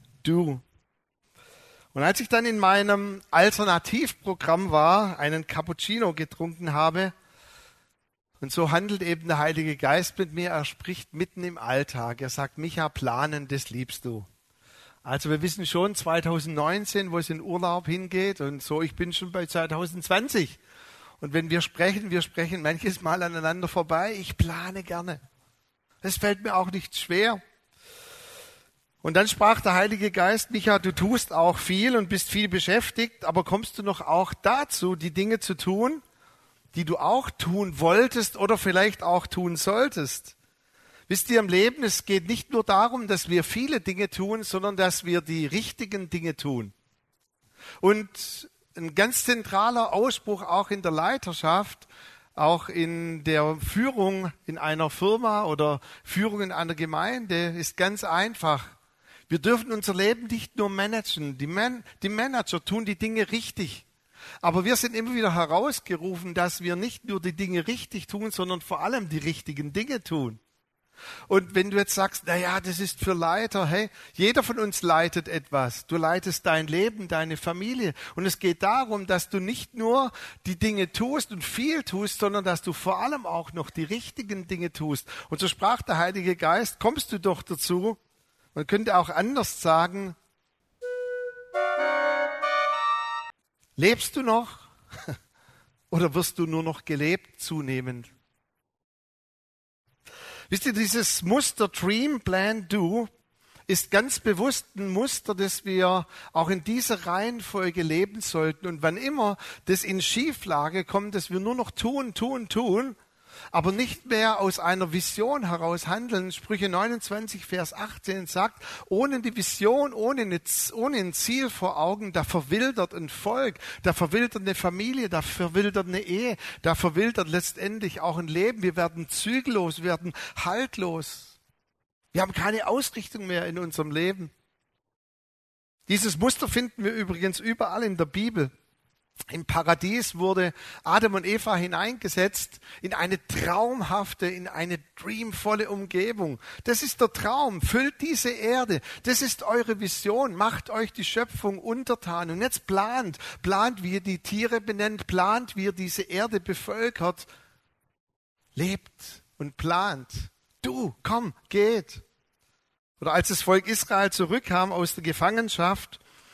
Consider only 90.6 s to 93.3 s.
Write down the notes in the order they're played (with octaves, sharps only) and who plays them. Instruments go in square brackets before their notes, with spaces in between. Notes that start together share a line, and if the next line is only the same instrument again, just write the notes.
[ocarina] B4
[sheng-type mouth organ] F#4 F5 [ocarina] D5
[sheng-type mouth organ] C#4 D#4 F#5
[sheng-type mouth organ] D5 D#5 F#5 [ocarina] D6
[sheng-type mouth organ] A#5 E6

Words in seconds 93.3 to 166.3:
lebst du noch? Oder wirst du nur noch gelebt zunehmend? Wisst ihr, dieses Muster Dream, Plan, Do ist ganz bewusst ein Muster, das wir auch in dieser Reihenfolge leben sollten. Und wann immer das in Schieflage kommt, dass wir nur noch tun, tun, tun, aber nicht mehr aus einer Vision heraus handeln. Sprüche 29, Vers 18 sagt, ohne die Vision, ohne, eine, ohne ein Ziel vor Augen, da verwildert ein Volk, da verwildert eine Familie, da verwildert eine Ehe, da verwildert letztendlich auch ein Leben. Wir werden zügellos, wir werden haltlos. Wir haben keine Ausrichtung mehr in unserem Leben. Dieses Muster finden wir übrigens überall in der Bibel. Im Paradies wurde Adam und Eva hineingesetzt in eine traumhafte, in eine dreamvolle Umgebung. Das ist der Traum. Füllt diese Erde. Das ist eure Vision. Macht euch die Schöpfung untertan. Und jetzt plant, plant, wie ihr die Tiere benennt, plant, wie ihr diese Erde bevölkert. Lebt und plant. Du, komm, geht. Oder als das Volk Israel zurückkam aus der Gefangenschaft,